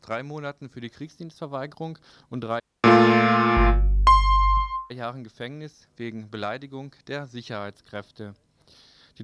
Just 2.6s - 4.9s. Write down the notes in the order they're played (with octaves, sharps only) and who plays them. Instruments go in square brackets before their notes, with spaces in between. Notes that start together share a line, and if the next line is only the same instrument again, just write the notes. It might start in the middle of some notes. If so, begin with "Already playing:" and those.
[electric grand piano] A#2 A3 F4
[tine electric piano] G1
[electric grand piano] C6